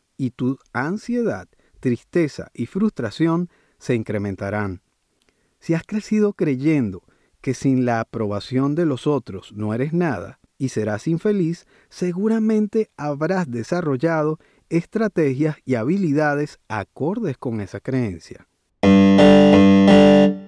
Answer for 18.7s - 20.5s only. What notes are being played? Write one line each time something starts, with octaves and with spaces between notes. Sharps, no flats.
G2
D3 G3
G2
D3 G3